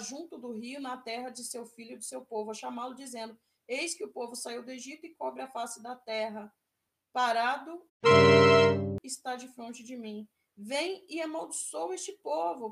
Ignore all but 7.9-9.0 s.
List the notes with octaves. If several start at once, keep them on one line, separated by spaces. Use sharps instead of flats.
G2 C#3 A#4 E5 C6 E6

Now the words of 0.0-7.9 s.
junto do rio, na terra de seu filho e de seu povo, a chamá-lo, dizendo: Eis que o povo saiu do Egito e cobre a face da terra. Parado